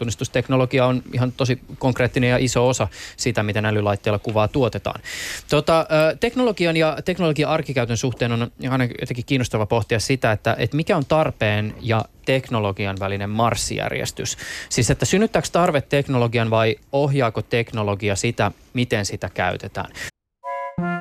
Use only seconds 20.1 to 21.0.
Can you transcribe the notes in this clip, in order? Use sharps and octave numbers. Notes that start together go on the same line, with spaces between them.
C#5 F5 B5
F3 F4